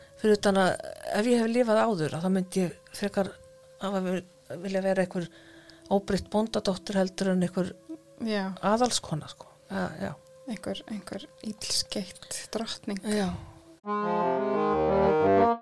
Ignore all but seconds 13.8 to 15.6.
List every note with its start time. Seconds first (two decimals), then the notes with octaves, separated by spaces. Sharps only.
13.86 G#3
14.02 F3
14.20 C3
14.37 G#3
14.53 D#3
14.70 D#2
14.87 G3
15.03 D#3
15.20 G2
15.36 A#3